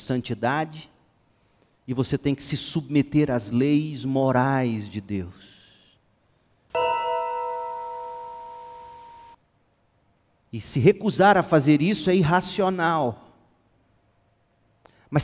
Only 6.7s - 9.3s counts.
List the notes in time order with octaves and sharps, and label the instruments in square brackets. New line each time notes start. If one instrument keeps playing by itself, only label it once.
[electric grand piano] B4 E5 [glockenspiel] A#5 B5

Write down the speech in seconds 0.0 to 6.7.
santidade, e você tem que se submeter às leis morais de Deus.